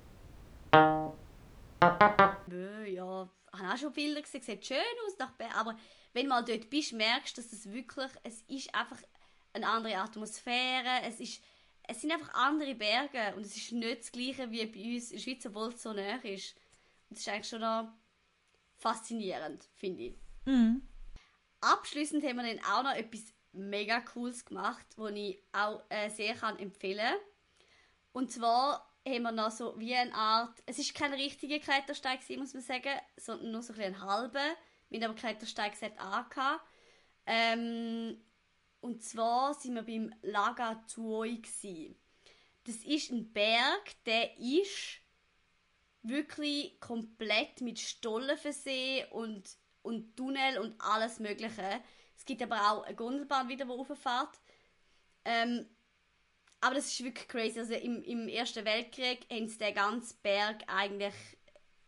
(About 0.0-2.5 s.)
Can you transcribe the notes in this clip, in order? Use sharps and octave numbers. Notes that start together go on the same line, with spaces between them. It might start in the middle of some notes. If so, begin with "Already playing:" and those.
D#3
F3
G#3
G3